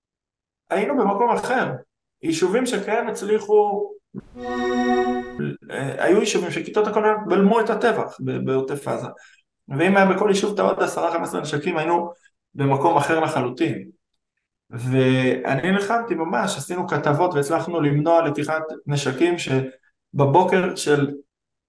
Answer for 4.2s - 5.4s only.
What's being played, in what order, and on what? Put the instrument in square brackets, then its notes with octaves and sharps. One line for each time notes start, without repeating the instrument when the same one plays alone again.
[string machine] B3 F#4 A#6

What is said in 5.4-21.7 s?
אה, היו יישובים שכיתות הכוננות בלמו את הטבח בעוטף עזה, ואם היה בכל יישוב את העוד עשרה חמש עשרה נשקים היינו במקום אחר לחלוטין. ואני נלחמתי ממש, עשינו כתבות והצלחנו למנוע לקיחת נשקים שבבוקר של